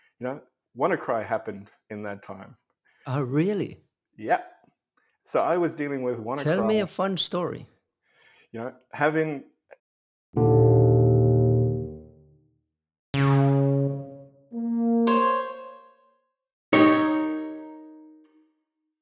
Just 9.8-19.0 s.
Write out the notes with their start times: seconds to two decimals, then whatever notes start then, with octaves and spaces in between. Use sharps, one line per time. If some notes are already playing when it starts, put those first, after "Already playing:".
10.36 D#2 A#2 D3
13.14 C#3
14.53 A#3
15.07 C5 C#5
16.73 D#4 G4 A#4 C#5